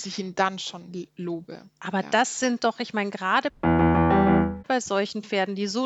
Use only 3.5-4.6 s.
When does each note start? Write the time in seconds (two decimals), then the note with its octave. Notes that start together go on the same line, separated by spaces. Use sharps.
3.63 E2
3.79 E2
3.95 E2
4.10 G3
4.27 E2